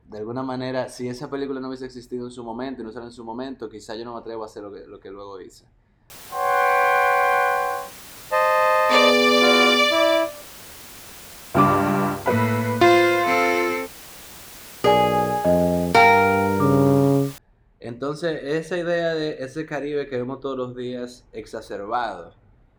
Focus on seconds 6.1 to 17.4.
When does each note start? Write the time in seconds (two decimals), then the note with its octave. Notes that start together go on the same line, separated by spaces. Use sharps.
6.32 B4 C#5 F#5 G5 C6
8.32 C5 D#5 A5
8.91 B3 G#4 D5
9.41 F4 F#4
9.91 E4
11.54 C#2 G2 D6
12.26 A2 A#3 B4 B5
12.81 F4 C5
13.26 C4 A4
14.84 B1 G#4 A#4 D5 G#5
15.45 F2 D#5
15.95 G2 A#4 F5 G5
16.60 C#3 D6